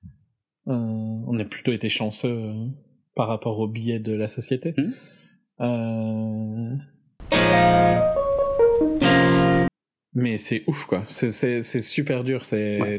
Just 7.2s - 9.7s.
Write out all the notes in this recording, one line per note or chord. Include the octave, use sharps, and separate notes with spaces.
A#2 F3 G#3 D#4 C#5
F5
F5
D#5
C#5
C#5
A#4
D#4
C3 F3 A#3 C#4 F4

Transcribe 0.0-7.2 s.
euh, on a plutôt été chanceux euh, par rapport au billet de la société. Mm. Euh,